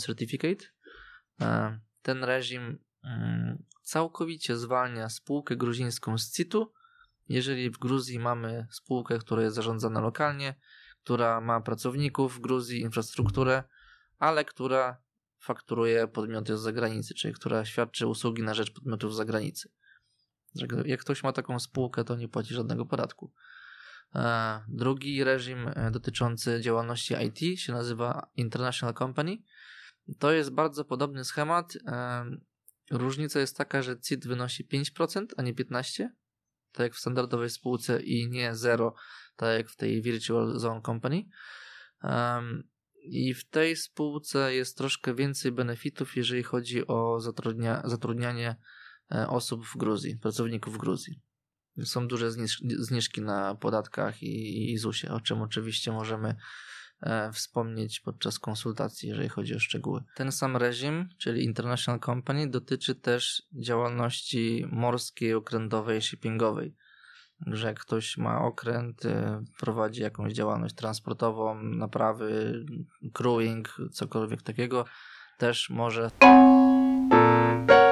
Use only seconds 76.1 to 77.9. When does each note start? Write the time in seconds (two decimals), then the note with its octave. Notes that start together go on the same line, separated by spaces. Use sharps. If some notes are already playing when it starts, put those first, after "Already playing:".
76.22 C4 C#5 F#5 G#5 B5
77.11 A#2 A4
77.69 A#4 C#5 F#5